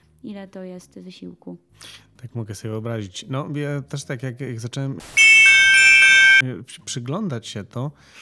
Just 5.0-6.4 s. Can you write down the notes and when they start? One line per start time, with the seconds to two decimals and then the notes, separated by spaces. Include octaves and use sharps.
5.17 C#7 E7 G7
5.46 G6
5.74 D7 G7
6.02 G6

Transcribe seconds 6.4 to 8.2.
y, przy- przyglądać się to,